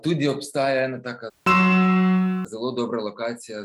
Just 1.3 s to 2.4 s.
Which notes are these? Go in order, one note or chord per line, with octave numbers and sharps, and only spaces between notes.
F#3 C6 E6 E7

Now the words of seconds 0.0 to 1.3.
tudi obstaja ena tako